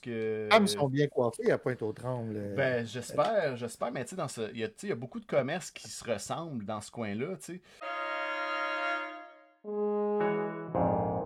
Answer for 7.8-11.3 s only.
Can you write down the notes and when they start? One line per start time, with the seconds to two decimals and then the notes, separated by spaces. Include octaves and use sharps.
7.82 D#4 F4 C#5 D#5 F5
9.66 G#3
10.20 E3 F#4 C#5
10.75 A#1 F2 G#2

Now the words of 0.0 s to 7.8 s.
que. Ah, mais ils sont bien coiffés à Pointe-aux-Trembles. Ben, j'espère, j'espère. Mais tu sais, il y, a, y a beaucoup de commerces qui se ressemblent dans ce coin-là. Tu